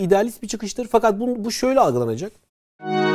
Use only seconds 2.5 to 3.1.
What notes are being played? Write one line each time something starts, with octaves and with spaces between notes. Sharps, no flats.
D#3 G#3 D#4 F#4 F#5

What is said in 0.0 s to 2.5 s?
idealist bir çıkıştır. Fakat bu, bu şöyle algılanacak.